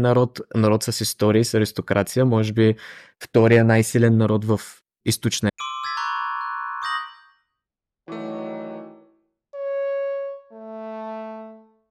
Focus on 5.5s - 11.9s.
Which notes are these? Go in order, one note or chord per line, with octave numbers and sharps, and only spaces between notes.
C6 D6 E6 D7 D#7
E6 G#6 A6 B6
A#5 B5 C#6 F#6 B6
F#6
C#6 D#6 G6 A#6 F#7
G2 D#3 E3 F#3 A3 E4 C#6 D6
C#5
A3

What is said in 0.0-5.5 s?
народ, народ с история с аристокрация, може би втория най-силен народ в източна